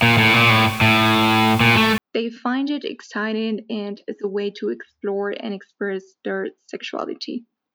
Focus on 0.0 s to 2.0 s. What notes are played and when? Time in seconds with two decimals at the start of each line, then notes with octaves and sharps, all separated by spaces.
0.02 A#2
0.18 A2
0.34 A#2
0.50 A2
0.81 A2
1.61 A#2
1.76 A3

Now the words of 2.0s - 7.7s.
They find it exciting and as a way to explore and express their sexuality.